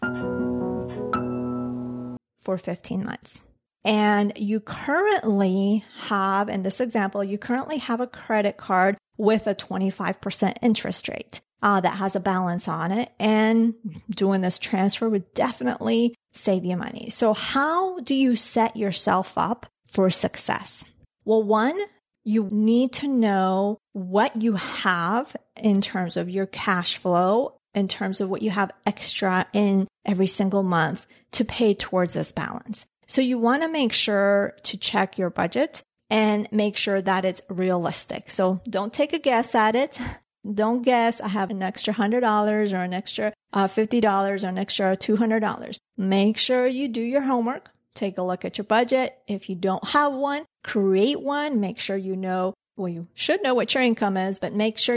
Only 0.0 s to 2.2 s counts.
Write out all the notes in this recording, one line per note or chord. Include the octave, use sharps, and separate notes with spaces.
B2 F6
F#3 B3
B2
F#3 B3
B2
G#3 B3
B2 E6